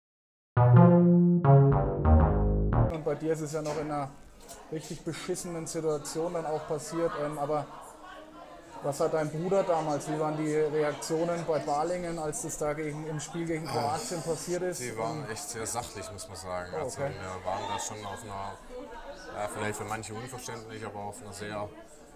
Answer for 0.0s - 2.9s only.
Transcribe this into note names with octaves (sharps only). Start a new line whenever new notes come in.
B2
F3
C#3
G1
D#2
G#1
D#1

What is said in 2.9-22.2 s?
Und bei dir ist es ja noch in einer richtig beschissenen Situation dann auch passiert. Ähm, aber was hat dein Bruder damals? Wie waren die Reaktionen bei Balingen, als das da gegen, im Spiel gegen Kroatien passiert ist? Die waren echt sehr sachlich, muss man sagen. Also okay. wir waren da schon auf einer, ja, vielleicht für manche unverständlich, aber auf einer sehr